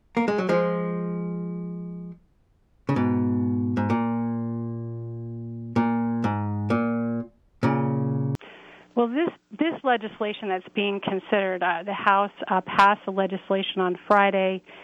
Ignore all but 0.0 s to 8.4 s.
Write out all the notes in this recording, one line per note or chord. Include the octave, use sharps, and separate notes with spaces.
A#3
G#3
F#3
F3 G#3
C#3
G#2 B2
G#2
A#2
A#2
G#2
A#2
A#2 C#3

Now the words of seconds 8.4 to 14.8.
Well, this this legislation that's being considered, uh, the House uh, passed the legislation on Friday,